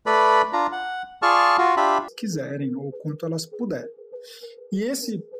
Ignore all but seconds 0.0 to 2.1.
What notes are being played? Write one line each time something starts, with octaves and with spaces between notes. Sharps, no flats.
A3 A4 B4 D5 B5
D4 F4 A#5
F#5
F4 G#4 D5 A5 C#6 F6
F4 F#4
D4 F4 G4 E5 B5